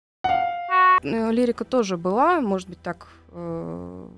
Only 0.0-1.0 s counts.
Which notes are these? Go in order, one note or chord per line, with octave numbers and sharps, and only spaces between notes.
F#5
F5
F#4